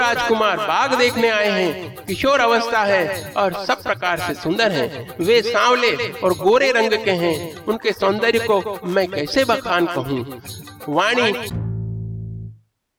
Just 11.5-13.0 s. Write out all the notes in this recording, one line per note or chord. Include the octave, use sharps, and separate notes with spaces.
A1 F2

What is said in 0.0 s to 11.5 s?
राजकुमार बाग देखने आए हैं, किशोर अवस्था है और सब प्रकार से सुंदर हैं। वे सांवले और गोरे रंग के हैं, उनके सौंदर्य को मैं कैसे बखान कहूँ? वाणी